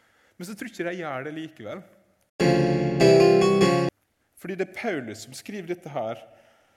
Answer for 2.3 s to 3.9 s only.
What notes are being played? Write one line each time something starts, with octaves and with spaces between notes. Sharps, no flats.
D2 C#3 F3
C2 C3 E3 G3 E4
F4
F#4
C#3 F3 F#4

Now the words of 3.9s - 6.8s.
Fordi det er Paulus som skriver dette her.